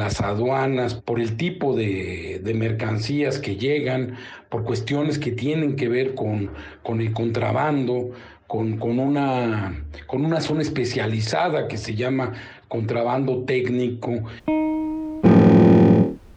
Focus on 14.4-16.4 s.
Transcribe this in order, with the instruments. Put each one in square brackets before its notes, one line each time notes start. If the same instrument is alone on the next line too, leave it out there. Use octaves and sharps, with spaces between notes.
[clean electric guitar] D#4
[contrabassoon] D#1 [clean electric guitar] F#2 A2 F3